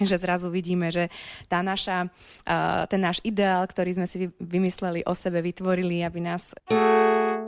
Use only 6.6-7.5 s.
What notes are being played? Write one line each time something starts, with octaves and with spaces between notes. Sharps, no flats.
A3 F#4 G#4